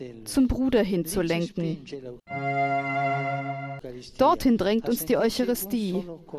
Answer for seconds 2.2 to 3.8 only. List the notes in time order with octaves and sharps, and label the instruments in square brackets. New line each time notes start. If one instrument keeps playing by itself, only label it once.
[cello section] C#3 F5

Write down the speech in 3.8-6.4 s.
Dorthin drängt uns die Eucharistie,